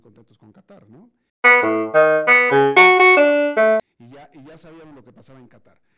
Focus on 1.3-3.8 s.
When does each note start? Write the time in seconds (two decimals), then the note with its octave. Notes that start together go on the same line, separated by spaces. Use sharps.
1.44 B3
1.63 A2
1.94 D#3
2.27 B3
2.51 C#3
2.76 F#4
2.99 F#4
3.17 D4
3.56 A3